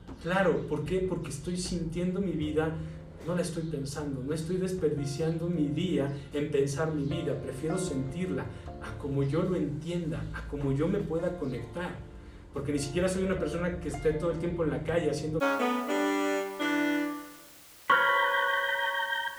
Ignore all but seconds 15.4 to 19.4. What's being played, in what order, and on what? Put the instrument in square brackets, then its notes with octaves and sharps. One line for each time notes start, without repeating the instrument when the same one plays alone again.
[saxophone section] G#2 C#4
A3 B3
G3 D4
E3 D4
[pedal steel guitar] B4 [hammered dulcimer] C#5 [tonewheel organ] A#5 G6 [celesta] C#6 F6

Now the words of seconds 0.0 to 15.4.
Claro, ¿por qué? Porque estoy sintiendo mi vida, no la estoy pensando, no estoy desperdiciando mi día en pensar mi vida, prefiero sentirla a como yo lo entienda, a como yo me pueda conectar. Porque ni siquiera soy una persona que esté todo el tiempo en la calle haciendo